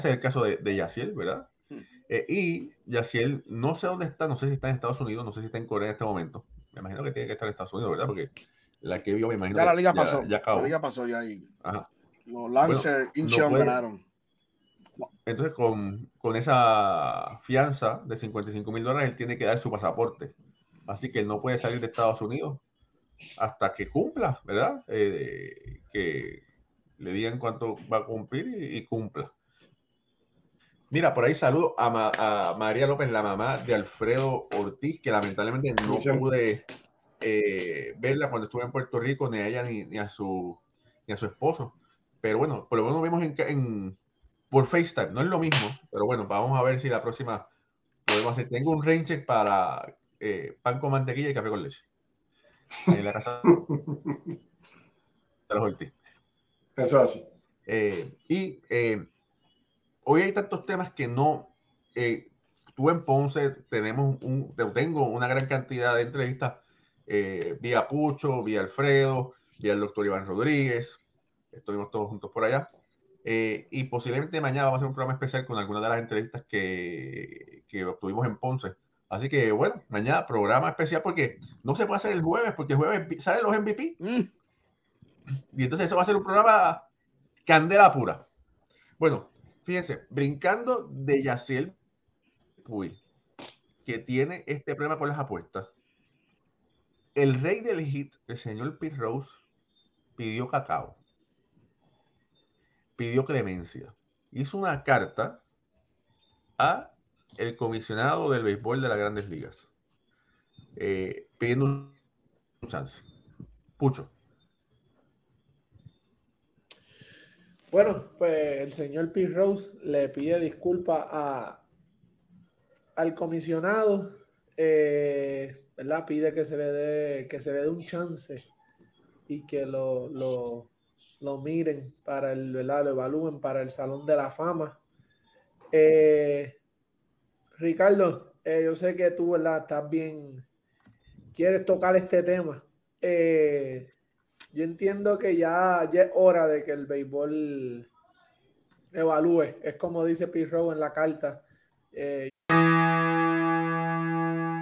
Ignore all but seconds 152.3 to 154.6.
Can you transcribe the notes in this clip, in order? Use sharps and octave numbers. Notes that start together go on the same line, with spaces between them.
E3 D#6 A#6